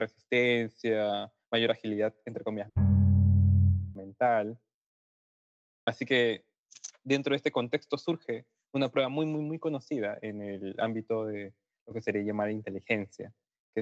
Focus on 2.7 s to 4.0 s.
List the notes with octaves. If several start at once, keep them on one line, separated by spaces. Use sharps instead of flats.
F#2 C3 G3 G#3